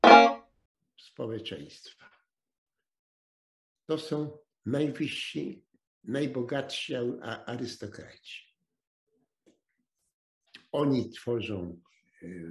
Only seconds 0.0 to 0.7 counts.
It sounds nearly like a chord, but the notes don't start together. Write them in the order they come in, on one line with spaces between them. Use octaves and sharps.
B3 A#3 C#4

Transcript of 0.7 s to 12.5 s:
społeczeństwa. To są najwyżsi, najbogatsi arystokraci. Oni tworzą